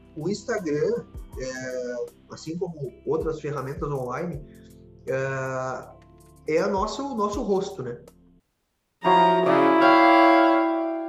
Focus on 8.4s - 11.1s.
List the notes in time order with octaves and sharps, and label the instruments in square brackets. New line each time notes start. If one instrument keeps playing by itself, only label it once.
[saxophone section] F3 [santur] F#3 E4 [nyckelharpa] A#5
[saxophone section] C#3 [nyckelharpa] E4 [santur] D5
[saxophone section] C#5 F5 [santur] G5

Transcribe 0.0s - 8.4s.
o Instagram, é, assim como outras ferramentas online, é, é a nossa, o nosso rosto, né?